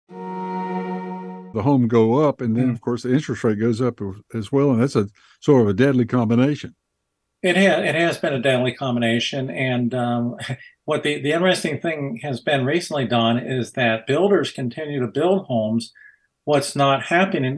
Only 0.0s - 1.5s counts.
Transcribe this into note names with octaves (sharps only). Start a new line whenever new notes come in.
F#3 A#4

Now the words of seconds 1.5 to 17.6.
the home go up, and then Mm. of course the interest rate goes up as well, and that's a sort of a deadly combination. It has it has been a deadly combination, and um, what the the interesting thing has been recently, Don, is that builders continue to build homes. What's not happening